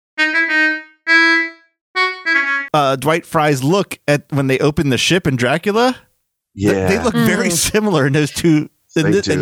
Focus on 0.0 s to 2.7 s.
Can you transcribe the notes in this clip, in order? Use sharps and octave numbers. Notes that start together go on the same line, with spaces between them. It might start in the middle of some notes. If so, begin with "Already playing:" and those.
D#4
E4
D#4
E4
F#4
E4
C#4
C#4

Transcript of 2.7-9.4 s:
uh, Dwight Frye's look at when they open the ship in Dracula. Th- yeah, they look very similar in those two in, They in do.